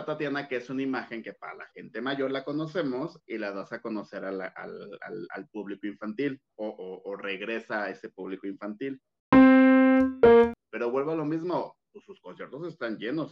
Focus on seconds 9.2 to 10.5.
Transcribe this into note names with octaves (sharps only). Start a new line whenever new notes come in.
C4
A#3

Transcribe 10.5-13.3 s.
Pero vuelvo a lo mismo, pues sus conciertos están llenos